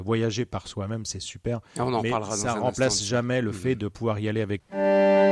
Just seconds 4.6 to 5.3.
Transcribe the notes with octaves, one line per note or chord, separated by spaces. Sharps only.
G3 D4 G4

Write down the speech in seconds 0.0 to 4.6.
voyager par soi-même, c'est super. Ah, on en Mais parlera ça remplace jamais le fait de pouvoir y aller avec